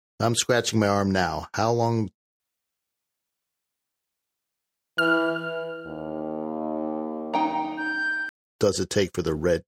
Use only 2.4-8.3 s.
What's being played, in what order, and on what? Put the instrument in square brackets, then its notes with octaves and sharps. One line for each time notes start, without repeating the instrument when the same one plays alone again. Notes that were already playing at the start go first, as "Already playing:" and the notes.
[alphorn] E3 [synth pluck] F6
[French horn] D#2
[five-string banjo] D#4 G5 A#5
[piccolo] G6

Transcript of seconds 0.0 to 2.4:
I'm scratching my arm now, how long